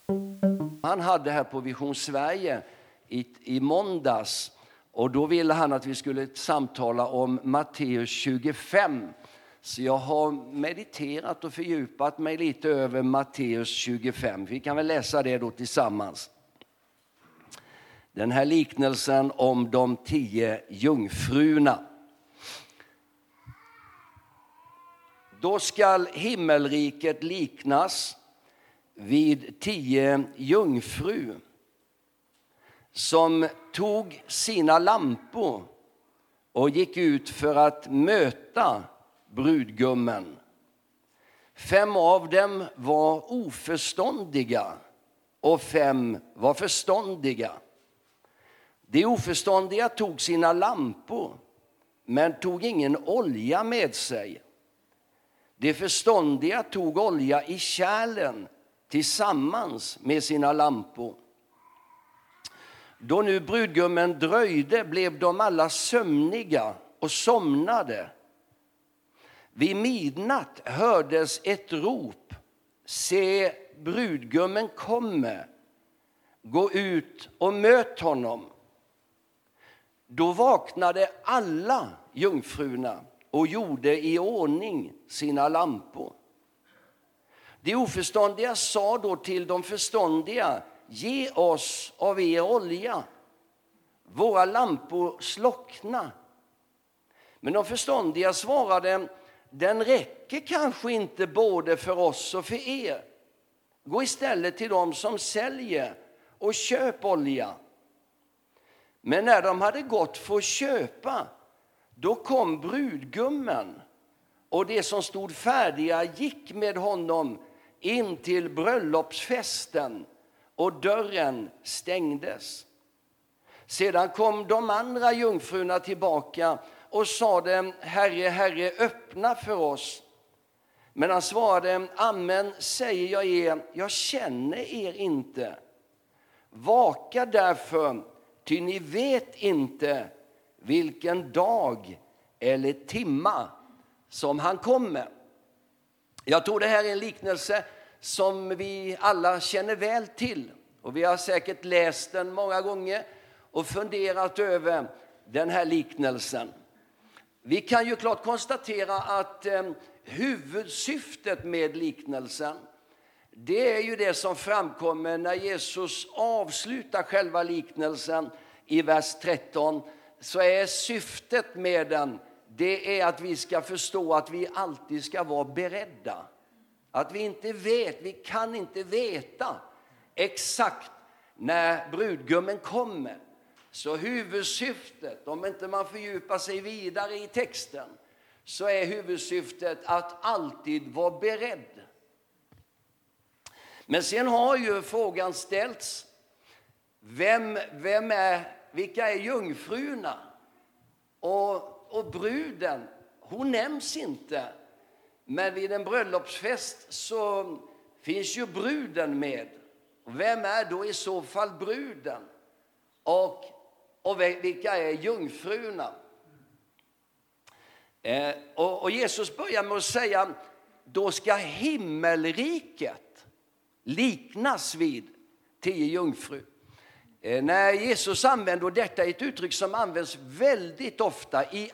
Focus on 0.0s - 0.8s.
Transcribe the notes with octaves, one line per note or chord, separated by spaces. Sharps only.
G3
G3
D#3